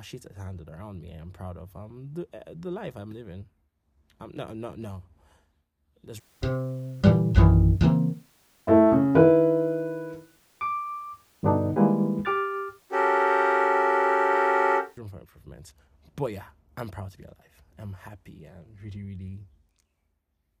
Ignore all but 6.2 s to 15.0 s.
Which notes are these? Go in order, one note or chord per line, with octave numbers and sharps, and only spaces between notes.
C3
A#2 D3 E3 G3
A#1 F#2 D#3 E3
C#3 E3 A#3 C4
A3 E4
C#3
D#3 E4 B4
D6
G2 B2 D3 B3 D4 D#4
D#3 G3 G#3 A#3 E4 B4
G4 D6 F6 A6
C#4 F#4 G4 A4 A#4